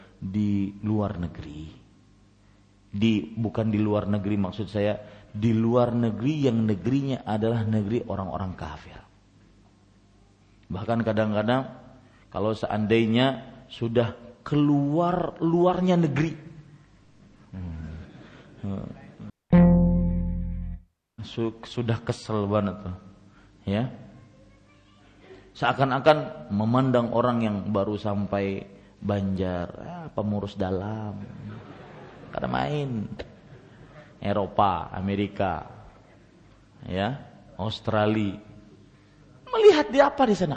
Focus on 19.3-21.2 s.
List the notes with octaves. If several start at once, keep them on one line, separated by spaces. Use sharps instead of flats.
E1 F3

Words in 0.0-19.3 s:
di luar negeri. Di bukan di luar negeri maksud saya di luar negeri yang negerinya adalah negeri orang-orang kafir. Bahkan kadang-kadang kalau seandainya sudah keluar luarnya negeri, hmm,